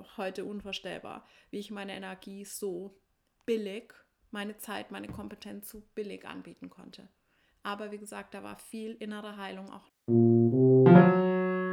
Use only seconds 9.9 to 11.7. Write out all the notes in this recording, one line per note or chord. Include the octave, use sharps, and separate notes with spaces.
A#2
C3
F3
F#3